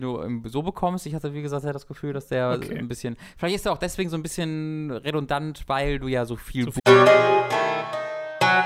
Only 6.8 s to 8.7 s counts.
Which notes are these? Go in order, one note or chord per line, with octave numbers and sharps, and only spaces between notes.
B2 G3 G4 C#5
F3 G4 G#4 D#5
D#3 A3 E4
D#4
F#3 G#5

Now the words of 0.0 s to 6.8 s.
du so bekommst, ich hatte, wie gesagt, das Gefühl, dass der okay. ein bisschen. Vielleicht ist er auch deswegen so ein bisschen redundant, weil du ja so viel so